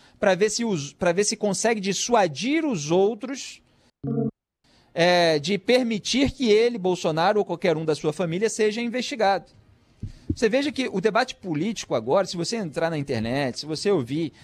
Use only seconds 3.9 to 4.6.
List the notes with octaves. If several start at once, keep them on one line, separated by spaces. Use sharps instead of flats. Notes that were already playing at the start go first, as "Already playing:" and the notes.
C#3 A3 A#3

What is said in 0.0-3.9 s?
para ver, se ver se consegue dissuadir os outros